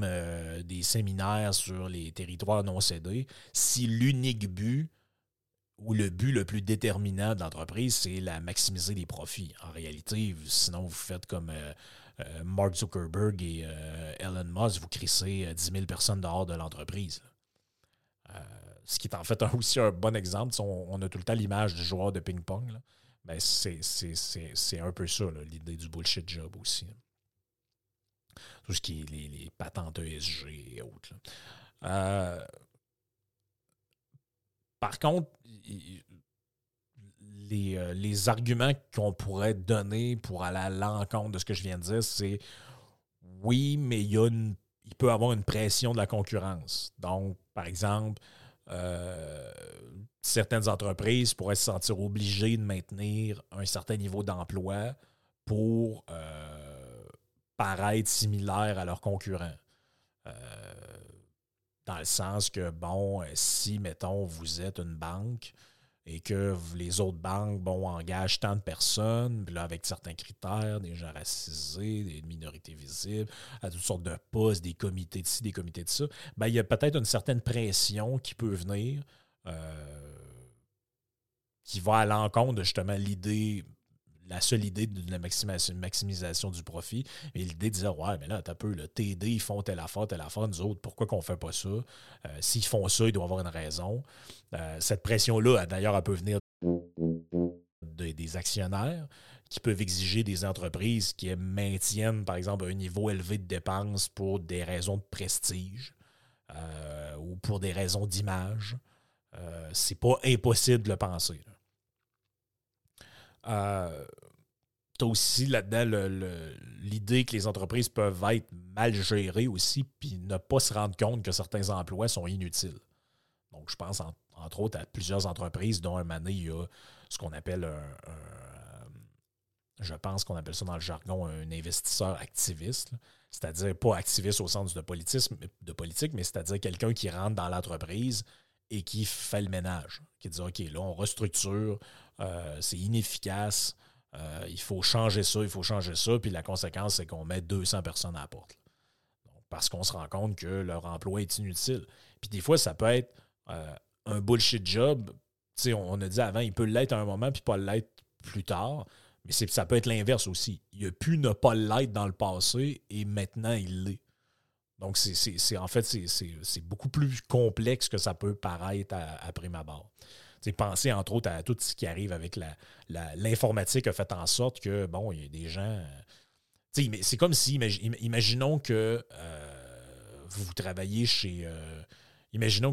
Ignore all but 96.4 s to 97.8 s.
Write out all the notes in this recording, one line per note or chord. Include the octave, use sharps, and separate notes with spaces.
F2
E2
F2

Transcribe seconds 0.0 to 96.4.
euh, des séminaires sur les territoires non cédés si l'unique but ou le but le plus déterminant de l'entreprise, c'est la maximiser les profits. En réalité, sinon vous faites comme Mark Zuckerberg et Elon Musk, vous crissez 10 000 personnes dehors de l'entreprise. ce qui est en fait aussi un bon exemple. On, a tout le temps l'image du joueur de ping-pong. Ben, c'est un peu ça, l'idée du bullshit job aussi. Tout ce qui est les, patentes ESG et autres. Euh, par contre, les, euh, les arguments qu'on pourrait donner pour aller à l'encontre de ce que je viens de dire, c'est oui, mais il, y a il peut y avoir une pression de la concurrence. Donc, par exemple, euh, certaines entreprises pourraient se sentir obligées de maintenir un certain niveau d'emploi pour paraître similaire à leurs concurrents. Euh, dans le sens que, bon, si, mettons, vous êtes une banque et que les autres banques, bon, engagent tant de personnes, là, avec certains critères, des gens racisés, des minorités visibles, à toutes sortes de postes, des comités de ci, des comités de ça, ben, il y a peut-être une certaine pression qui peut venir, euh, qui va à l'encontre de justement l'idée la seule idée de la maximisation, du profit, et l'idée de dire Ouais, mais là, t'as peu, le TD, ils font telle affaire, telle affaire, nous autres, pourquoi qu'on fait pas ça? Euh, s'ils font ça, il doit avoir une raison. Euh, cette pression-là, d'ailleurs, elle peut venir